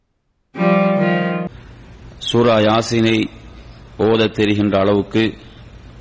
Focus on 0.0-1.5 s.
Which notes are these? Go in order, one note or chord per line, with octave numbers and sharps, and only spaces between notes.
F3 G3
D#3 F3